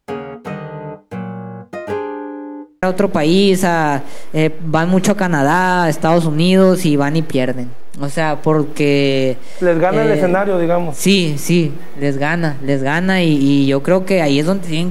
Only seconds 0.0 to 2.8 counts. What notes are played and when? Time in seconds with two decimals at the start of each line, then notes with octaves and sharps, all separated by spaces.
0.08 D#2 C#3 A#3 C#4 G#4 F#5
0.44 D2 D3 D#3 G3 A4 D#5
1.11 A#2 F#3
1.73 F4 D#5
1.87 D4 G4 G#4 B4 C5